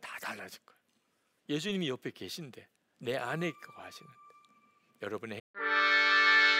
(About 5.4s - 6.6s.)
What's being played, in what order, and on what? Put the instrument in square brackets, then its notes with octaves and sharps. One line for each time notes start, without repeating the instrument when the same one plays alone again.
[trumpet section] G3 D4 A4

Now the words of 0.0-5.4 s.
다 달라질 거예요. 예수님이 옆에 계신데 내 안에 있고 하시는데 여러분의